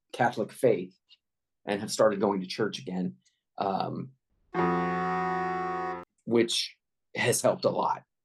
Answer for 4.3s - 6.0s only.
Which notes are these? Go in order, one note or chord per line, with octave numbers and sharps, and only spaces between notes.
F2 F3 F#4